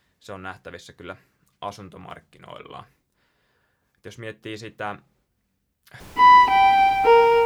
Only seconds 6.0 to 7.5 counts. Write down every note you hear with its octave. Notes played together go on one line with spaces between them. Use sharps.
B5
G5
A#4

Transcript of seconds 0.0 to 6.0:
se on nähtävissä kyllä asuntomarkkinoilla. Et jos miettii sitä,